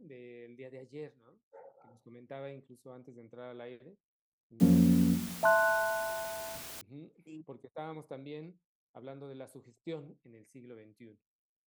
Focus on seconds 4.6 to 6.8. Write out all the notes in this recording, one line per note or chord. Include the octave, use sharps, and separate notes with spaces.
F2 F3 F#3 A#3 C#4
E5 A5 C6 F#6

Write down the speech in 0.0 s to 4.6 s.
del día de ayer, ¿no? Que nos comentaba incluso antes de entrar al aire,